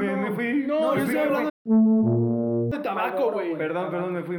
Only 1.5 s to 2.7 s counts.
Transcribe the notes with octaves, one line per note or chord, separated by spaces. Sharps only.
A3
A#2